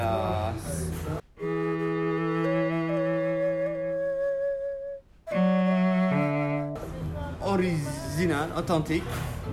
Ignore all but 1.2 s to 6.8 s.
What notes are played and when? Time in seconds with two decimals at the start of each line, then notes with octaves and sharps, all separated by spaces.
1.40 E3 G#4
1.79 G#4
2.18 A4
2.45 C#5
2.71 E5
2.89 D5
2.97 C#5
3.66 D5
3.75 C#5
5.27 E5
5.32 F#3 D5
5.65 D5
5.71 E5
6.11 D3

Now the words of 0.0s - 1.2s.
euh,